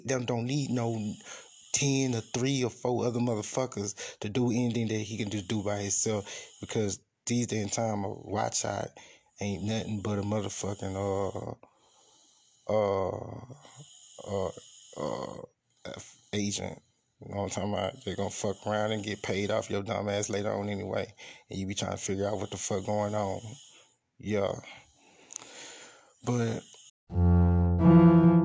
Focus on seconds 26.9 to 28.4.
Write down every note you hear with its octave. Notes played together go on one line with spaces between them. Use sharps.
F2
E3 F3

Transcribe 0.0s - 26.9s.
Them don't need no 10 or 3 or 4 other motherfuckers to do anything that he can just do by himself because these days in time a watch out ain't nothing but a motherfucking uh uh uh uh agent. You know what I'm talking about? They're gonna fuck around and get paid off your dumb ass later on anyway. And you be trying to figure out what the fuck going on. Yeah. But